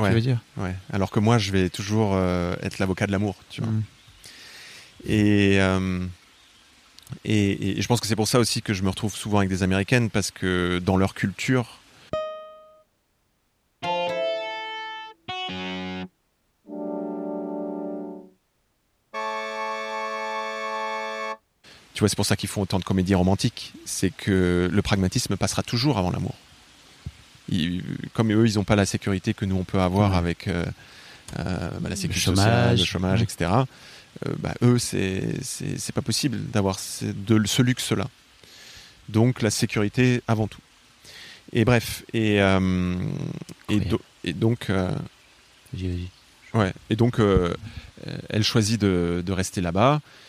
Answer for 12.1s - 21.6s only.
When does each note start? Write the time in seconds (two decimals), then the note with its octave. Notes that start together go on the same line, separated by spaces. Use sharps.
12.13 D#5
13.84 F3 F4
14.09 E4 A4
15.29 F#4
15.49 F#3 C#4
16.67 F#3 G3 A3 D4
19.14 A3 C#5 A5 C#6 D6